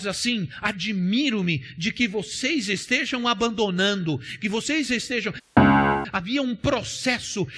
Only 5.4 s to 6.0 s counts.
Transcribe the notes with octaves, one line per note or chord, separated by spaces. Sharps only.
C#2